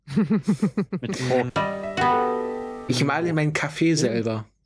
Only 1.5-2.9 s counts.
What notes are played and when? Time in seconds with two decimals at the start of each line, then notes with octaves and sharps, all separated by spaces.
1.56 G3 D#5
1.83 E5
1.97 B3 F#4 G4
2.11 A4